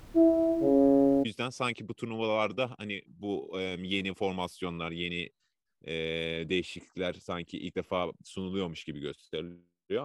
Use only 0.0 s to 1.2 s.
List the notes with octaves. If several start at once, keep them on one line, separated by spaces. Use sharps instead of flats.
E4
C#3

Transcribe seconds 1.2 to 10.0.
yüzden sanki bu turnuvalarda hani bu e, yeni formasyonlar, yeni e, değişiklikler sanki ilk defa sunuluyormuş gibi gösteriliyor.